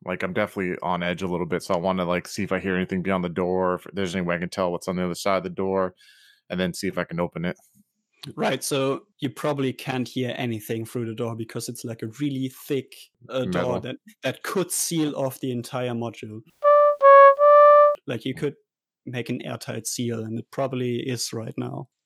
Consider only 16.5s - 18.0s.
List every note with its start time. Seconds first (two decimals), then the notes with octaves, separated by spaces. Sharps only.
16.64 D5
17.02 C#5
17.39 D5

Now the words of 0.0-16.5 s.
Like, I'm definitely on edge a little bit, so I want to like see if I hear anything beyond the door, if there's any way I can tell what's on the other side of the door, and then see if I can open it. Right, so you probably can't hear anything through the door because it's like a really thick uh, door that, that could seal off the entire module.